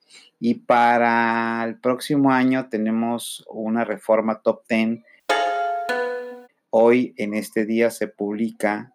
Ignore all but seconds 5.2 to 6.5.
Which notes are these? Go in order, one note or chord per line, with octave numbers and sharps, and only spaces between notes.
G#4 A4 D#5 F5
B3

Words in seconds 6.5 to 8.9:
Hoy, en este día, se publica